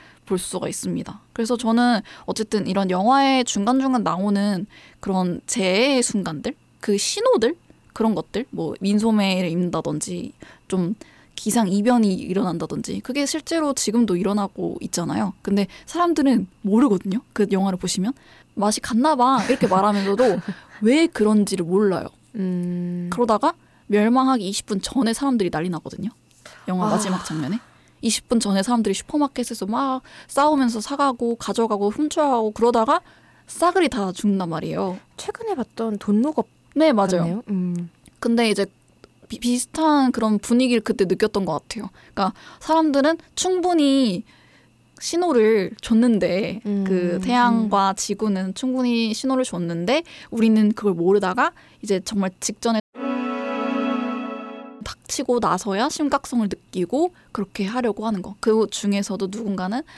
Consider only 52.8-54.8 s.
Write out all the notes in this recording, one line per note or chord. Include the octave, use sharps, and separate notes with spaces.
A3 B3 C#4 A4 E5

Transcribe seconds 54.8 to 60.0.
닥치고 나서야 심각성을 느끼고 그렇게 하려고 하는 거. 그 중에서도 누군가는